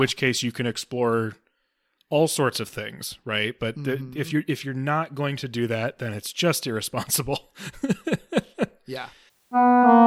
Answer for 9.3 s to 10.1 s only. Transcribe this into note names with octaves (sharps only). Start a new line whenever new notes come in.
B3
A#3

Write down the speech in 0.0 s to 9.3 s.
which case you can explore all sorts of things, right? But th- Mhm. if you're if you're not going to do that, then it's just irresponsible. Yeah.